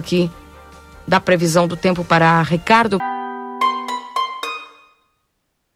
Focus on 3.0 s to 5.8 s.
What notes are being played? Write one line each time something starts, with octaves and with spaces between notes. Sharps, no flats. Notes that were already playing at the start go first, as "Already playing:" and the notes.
Already playing: B3 G4
C6
B5
C6
D#6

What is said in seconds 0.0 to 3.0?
aqui da previsão do tempo para Ricardo